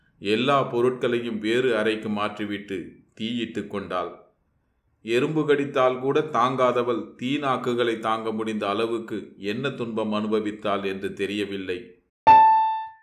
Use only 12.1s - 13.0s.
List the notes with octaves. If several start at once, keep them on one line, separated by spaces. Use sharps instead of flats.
A5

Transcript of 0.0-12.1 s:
எல்லா பொருட்களையும் வேறு அறைக்கு மாற்றிவிட்டு தீயிட்டு கொண்டாள். எறும்பு கடித்தால் கூட தாங்காதவள் தீநாக்குகளை தாங்க முடிந்த அளவுக்கு என்ன துன்பம் அனுபவித்தாள் என்று தெரியவில்லை.